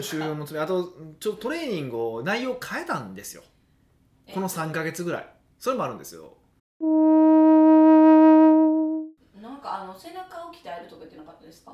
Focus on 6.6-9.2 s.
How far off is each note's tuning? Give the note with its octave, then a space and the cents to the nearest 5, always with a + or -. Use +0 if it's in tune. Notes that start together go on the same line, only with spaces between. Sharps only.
D#4 +20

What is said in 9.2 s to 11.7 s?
なんかあの背中を鍛えるとか言ってなかったですか？